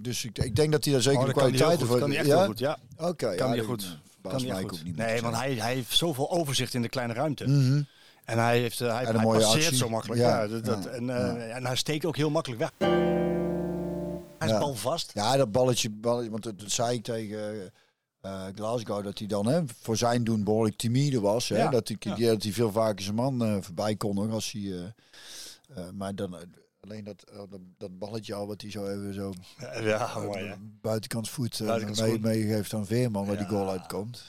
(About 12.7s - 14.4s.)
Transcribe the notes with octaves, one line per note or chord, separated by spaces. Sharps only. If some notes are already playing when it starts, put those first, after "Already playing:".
D2 F3 D#4 B4 D5 G5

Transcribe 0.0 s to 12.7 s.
Dus ik, ik denk dat hij daar zeker Oh, de kwaliteiten goed. voor Kan hij echt ja? goed, ja. Oké, Kan ja, hij goed. Kan hij goed. ook niet. Nee, want hij, hij heeft zoveel overzicht in de kleine ruimte. Mhm. En hij, heeft, eh, hij, En hij passeert actie. zo makkelijk. Ja, Ja, dat, dat- ja, en, eh, en hij steekt ook heel makkelijk weg.